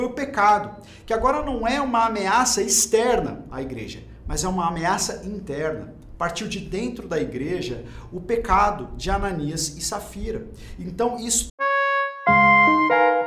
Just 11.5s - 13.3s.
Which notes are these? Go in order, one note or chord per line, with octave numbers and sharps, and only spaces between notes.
C#5
C#2 G#3 F5 C6
D#4
A#4 B4 F5 G#5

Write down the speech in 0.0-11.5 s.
o pecado, que agora não é uma ameaça externa à igreja, mas é uma ameaça interna partiu de dentro da igreja o pecado de Ananias e Safira. Então isso